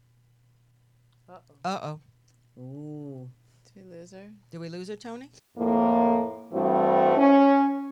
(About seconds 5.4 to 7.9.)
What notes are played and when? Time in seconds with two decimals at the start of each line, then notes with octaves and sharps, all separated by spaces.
5.58 F2 A2 F3 A#3
6.52 G2 E3 G3 A3 C4 F#4
7.17 C#4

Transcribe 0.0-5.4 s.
uh oh. Ooh. Did we lose her? Did we lose her, Tony?